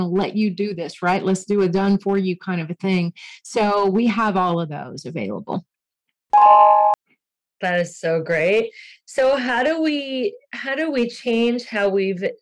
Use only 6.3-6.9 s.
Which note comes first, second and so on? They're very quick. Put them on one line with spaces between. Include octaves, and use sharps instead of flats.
G#5 C6 A5 D#5